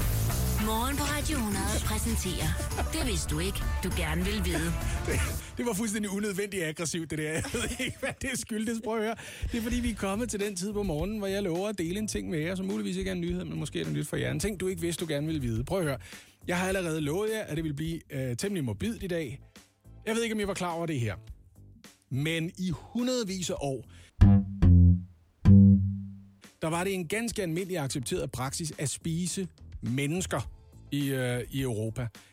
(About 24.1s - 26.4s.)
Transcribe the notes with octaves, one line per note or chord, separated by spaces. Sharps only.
G2
F2
G2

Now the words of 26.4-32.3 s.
der var det en ganske almindelig accepteret praksis at spise mennesker i, øh, i Europa.